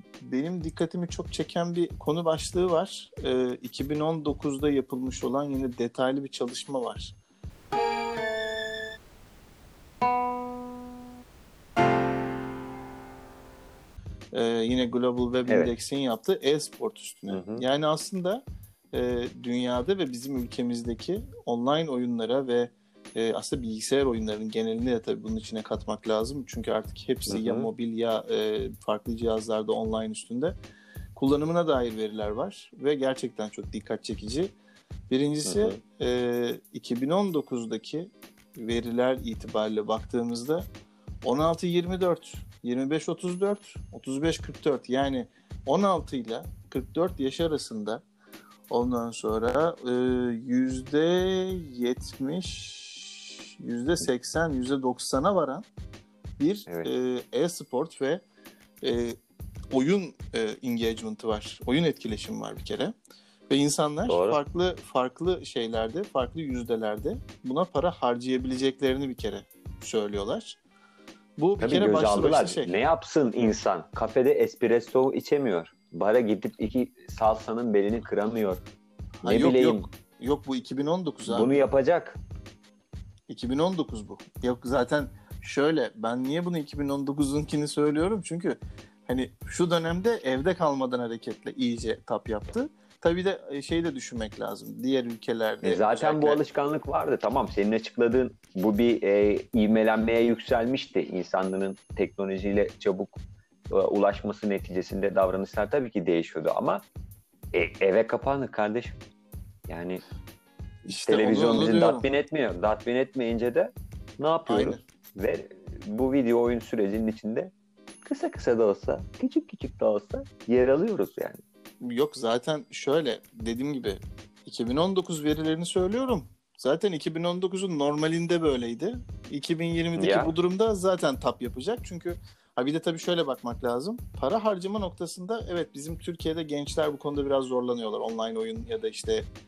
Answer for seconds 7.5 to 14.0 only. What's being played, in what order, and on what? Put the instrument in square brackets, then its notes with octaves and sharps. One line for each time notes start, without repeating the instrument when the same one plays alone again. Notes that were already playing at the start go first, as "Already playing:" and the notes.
[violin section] A#3 D7 [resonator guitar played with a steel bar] G#4
[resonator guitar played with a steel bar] A3 [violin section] A6
[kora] B3
[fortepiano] C2 C3 F3 A3 F4 F5